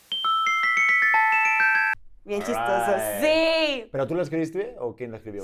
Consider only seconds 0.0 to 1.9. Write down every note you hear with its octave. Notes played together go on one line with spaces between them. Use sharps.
G7
E6
C7
B6
C#7
B6
A6
A5
E7
D7
G6
G#6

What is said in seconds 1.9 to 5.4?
Bien chistoso. Alright. Sí. ¿Pero tú lo escribiste o quién lo escribió?